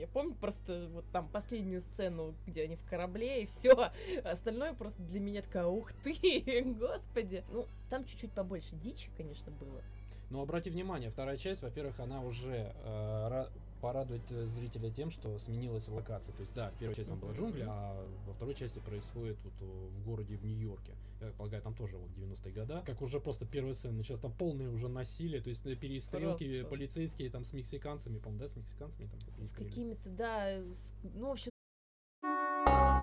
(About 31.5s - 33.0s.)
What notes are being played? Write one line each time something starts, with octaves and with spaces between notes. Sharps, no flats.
D4 F#4
C2 C#4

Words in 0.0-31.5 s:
Я помню просто вот там последнюю сцену, где они в корабле, и все. Остальное просто для меня такая, ух ты, господи. Ну, там чуть-чуть побольше дичи, конечно, было. Но обрати внимание, вторая часть, во-первых, она уже э, ра- порадует э, зрителя тем, что сменилась локация. То есть, да, в первой части там была джунгли, а во второй части происходит вот о, в городе в Нью-Йорке. Я полагаю, там тоже вот 90-е года. Как уже просто первая сцена, сейчас там полное уже насилие, то есть э, перестрелки Просто. полицейские там с мексиканцами, по-моему, да, с мексиканцами там С какими-то, да, с- ну, вообще